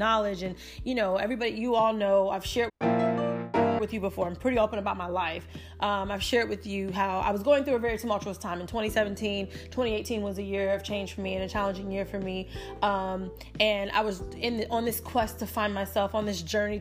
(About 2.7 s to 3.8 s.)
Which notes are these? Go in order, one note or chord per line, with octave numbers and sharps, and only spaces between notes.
A#2 F3 A#3 E4 G5
E5
D5
G2 E3 A#3 E4 A#4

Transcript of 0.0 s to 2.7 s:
knowledge. And, you know, everybody, you all know, I've shared